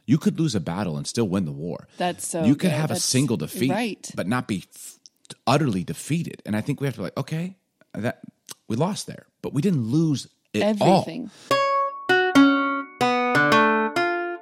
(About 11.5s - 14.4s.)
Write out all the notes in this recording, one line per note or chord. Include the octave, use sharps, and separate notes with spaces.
C#5
F#4
C#4
B3
D3
A3
F4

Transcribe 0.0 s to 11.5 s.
You could lose a battle and still win the war. That's so You could good. have a single defeat, right. but not be f- utterly defeated. And I think we have to be like, okay, that we lost there, but we didn't lose it Everything.